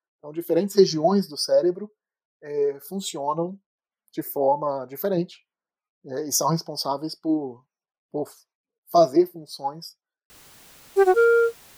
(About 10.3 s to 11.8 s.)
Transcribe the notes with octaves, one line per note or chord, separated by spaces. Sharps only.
G4
F#4
A#4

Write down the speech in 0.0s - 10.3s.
Então, diferentes regiões do cérebro é, funcionam de forma diferente é, e são responsáveis por, por fazer funções